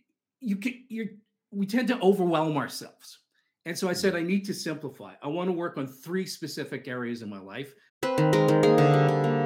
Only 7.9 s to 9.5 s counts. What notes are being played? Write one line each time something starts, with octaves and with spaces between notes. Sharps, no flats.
C4 B4
D#3
G#3 A#4
D#3
A#3 G#4
D3
G3
D3
A#3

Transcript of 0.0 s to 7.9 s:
you can you we tend to overwhelm ourselves. And so I said I need to simplify. I want to work on three specific areas in my life.